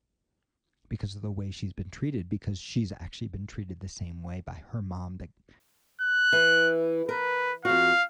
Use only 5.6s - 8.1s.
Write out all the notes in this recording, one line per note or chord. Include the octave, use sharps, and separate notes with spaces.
F#6
E3
A#4 B4
F2 F#4 F5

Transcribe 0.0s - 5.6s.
because of the way she's been treated, because she's actually been treated the same way by her mom that